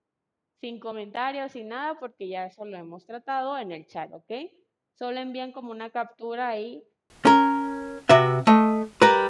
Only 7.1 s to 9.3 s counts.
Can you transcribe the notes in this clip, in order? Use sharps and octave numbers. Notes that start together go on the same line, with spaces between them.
C#4 A#4
C3 F#4 B4 E5
A3 D#5
G3 A#4 B4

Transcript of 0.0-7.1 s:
Sin comentarios, sin nada, porque ya eso lo hemos tratado en el chat, ¿ok? Solo envían como una captura ahí